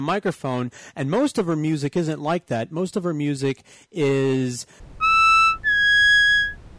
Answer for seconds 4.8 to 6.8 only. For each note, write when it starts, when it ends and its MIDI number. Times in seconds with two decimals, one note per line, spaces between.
5.02 5.53 88
5.66 6.50 92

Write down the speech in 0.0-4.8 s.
microphone. And most of her music isn't like that. Most of her music is